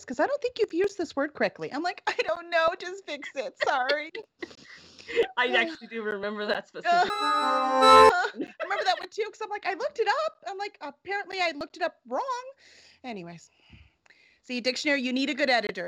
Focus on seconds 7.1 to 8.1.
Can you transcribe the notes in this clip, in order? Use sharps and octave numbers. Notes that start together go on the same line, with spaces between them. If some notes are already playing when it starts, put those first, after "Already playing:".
Already playing: G#4 E6
D4
C4
C4
A4 E6